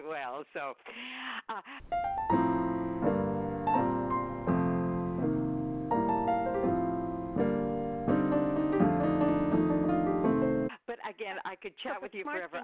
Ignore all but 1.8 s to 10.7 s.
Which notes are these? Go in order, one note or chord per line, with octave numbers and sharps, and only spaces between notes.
F5
G5
A5
A2 F3 C4 A#5
G2 D3 G3 A#3
A5
A#2 G3 C4 A#5
C6
F2 C3 F3 A3 C4
C3 D#3 A#3
A2 G3 A#3 A#5
A5
F5
C5
G4
A2 F3 C4 F4
D3 G3 A#3
D3 G3 C4 D#4
D4
D#4
G4
F2 D3 A3 F4
D4
D#4
D4
D#4
F2 D#3 A3 D#4
D4
D#4
F4
G4
C3 D#3 A3 C4
C5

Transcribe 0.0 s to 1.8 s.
well. So, uh,